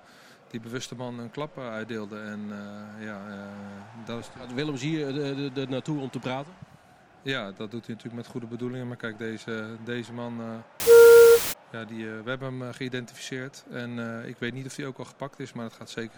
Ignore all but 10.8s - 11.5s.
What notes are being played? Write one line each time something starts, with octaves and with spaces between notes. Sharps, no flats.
A#4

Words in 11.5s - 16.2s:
ja, die, eh, we hebben hem eh, geïdentificeerd. En eh, ik weet niet of hij ook al gepakt is, maar dat gaat zeker